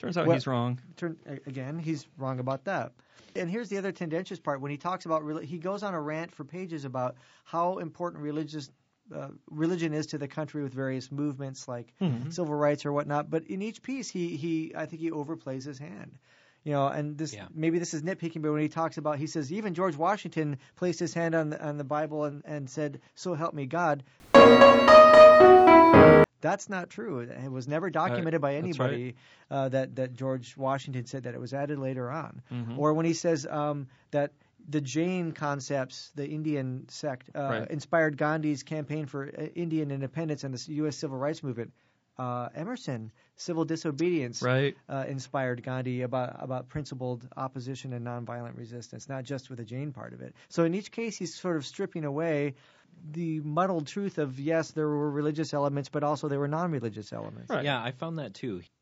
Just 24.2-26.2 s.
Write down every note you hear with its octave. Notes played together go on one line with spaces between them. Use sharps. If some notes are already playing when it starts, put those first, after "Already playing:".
B2 A#3 C#4 C#5
C#5
D#5
D#5
F#4
E4
E2 D#3 G#3 C#4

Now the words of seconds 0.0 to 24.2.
Turns out Well- he's wrong. turn again, he's wrong about that. And here's the other tendentious part when he talks about he goes on a rant for pages about how important religious uh, religion is to the country with various movements like civil rights or whatnot. But in each piece, he he I think he overplays his hand. You know, and this Yeah. maybe this is nitpicking, but when he talks about, he says even George Washington placed his hand on the, on the Bible and, and said, "So help me God."